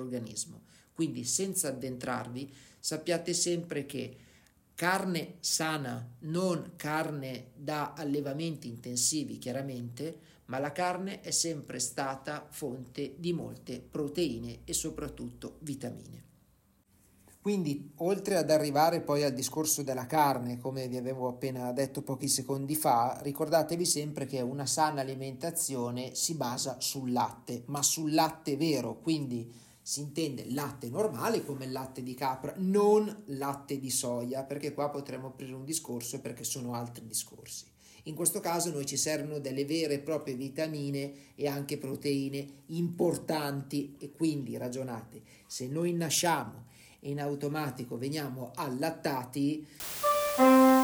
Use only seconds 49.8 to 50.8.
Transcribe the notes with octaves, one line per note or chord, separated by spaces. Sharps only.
D5
C4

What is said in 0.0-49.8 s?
organismo. Quindi senza addentrarvi, sappiate sempre che carne sana, non carne da allevamenti intensivi chiaramente, ma la carne è sempre stata fonte di molte proteine e soprattutto vitamine. Quindi, oltre ad arrivare poi al discorso della carne, come vi avevo appena detto pochi secondi fa, ricordatevi sempre che una sana alimentazione si basa sul latte, ma sul latte vero, quindi si intende latte normale come latte di capra, non latte di soia, perché qua potremmo aprire un discorso perché sono altri discorsi. In questo caso noi ci servono delle vere e proprie vitamine e anche proteine importanti e quindi ragionate, se noi nasciamo in automatico veniamo allattati,